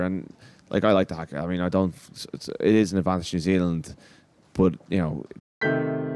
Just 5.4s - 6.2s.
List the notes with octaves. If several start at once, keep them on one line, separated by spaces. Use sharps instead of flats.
C3 D#3 A3 G6 B6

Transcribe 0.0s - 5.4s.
And like I like the haka. I mean, I don't. It is an advantage New Zealand. But you know,